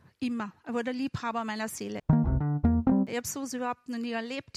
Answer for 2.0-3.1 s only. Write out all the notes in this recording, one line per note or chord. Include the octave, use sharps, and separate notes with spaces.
D#3 A#3
F#1 C#2 C3
D3
E2 A#3
G3 A#3 C4